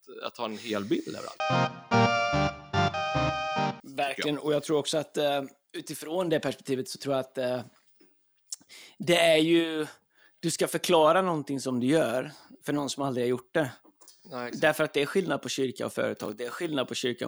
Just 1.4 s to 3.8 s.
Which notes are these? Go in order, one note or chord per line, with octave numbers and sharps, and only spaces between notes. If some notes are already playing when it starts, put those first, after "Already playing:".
Already playing: D#5 G5
C3 F3 A#3
A#2 G3 A#3 D5 F5
D2 D3 G3
G2 D3 F3 F5 A5
D#5 G5
D2 C3 D#3
D3 G3 A#3